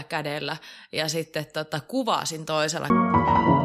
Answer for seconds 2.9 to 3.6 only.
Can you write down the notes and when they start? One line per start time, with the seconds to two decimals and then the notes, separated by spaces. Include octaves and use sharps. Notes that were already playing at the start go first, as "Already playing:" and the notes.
Already playing: F#3 A#3 C#6
3.14 E2 B5
3.28 A#5
3.35 B5
3.46 C#3 E3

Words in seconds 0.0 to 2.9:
kädellä ja sitten tota, kuvasin toisella